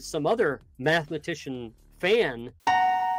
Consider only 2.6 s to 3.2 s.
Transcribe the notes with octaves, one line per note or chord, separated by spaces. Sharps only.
F#5 A#5